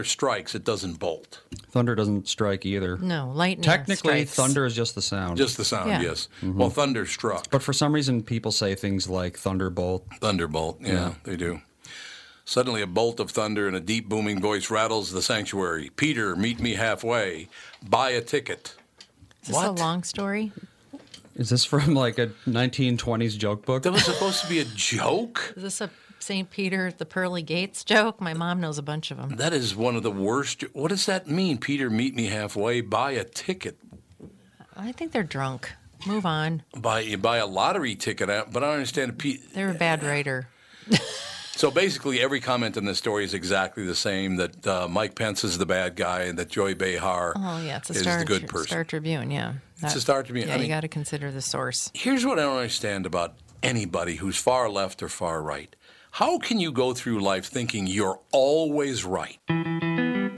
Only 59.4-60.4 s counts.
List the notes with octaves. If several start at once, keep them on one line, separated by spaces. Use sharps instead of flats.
E3
E3
E3
B3
G3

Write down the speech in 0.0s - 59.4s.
strikes, it doesn't bolt. Thunder doesn't strike either. No, lightning. Technically, strikes. thunder is just the sound. Just the sound, Yeah. yes. Well, thunder struck. but for some reason, people say things like thunderbolt. Thunderbolt, yeah, Yeah. they do. Suddenly, a bolt of thunder and a deep booming voice rattles the sanctuary. Peter, meet me halfway. Buy a ticket. Is this What? a long story? Is this from like a 1920s joke book? That was supposed to be a joke? Is this a St. Peter at the pearly gates joke? My mom knows a bunch of them. That is one of the worst. What does that mean? Peter, meet me halfway. Buy a ticket. I think they're drunk. Move on. Buy you buy a lottery ticket, uh, but I don't understand. Pe- They're a bad writer. So basically, every comment in this story is exactly the same. That uh, Mike Pence is the bad guy, and that Joy Behar Oh yeah, it's a is Star, the good person. Star Tribune. Yeah, It's a Star Tribune. Yeah, I you got to consider the source. Here's what I don't understand about anybody who's far left or far right. How can you go through life thinking you're always right?